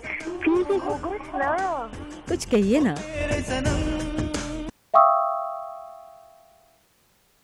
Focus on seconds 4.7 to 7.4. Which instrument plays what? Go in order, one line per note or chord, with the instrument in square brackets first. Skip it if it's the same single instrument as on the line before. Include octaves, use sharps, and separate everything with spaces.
[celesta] E5 F5 G5 C#6 D#6 E6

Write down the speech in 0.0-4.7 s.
کہیے نا